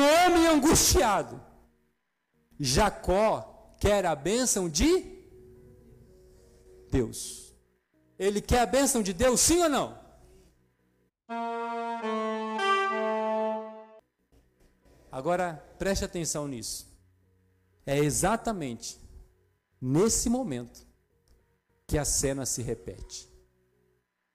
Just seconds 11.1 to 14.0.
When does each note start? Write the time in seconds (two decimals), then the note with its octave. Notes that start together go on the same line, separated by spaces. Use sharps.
11.29 A#3
12.02 A3
12.58 G4
12.92 A3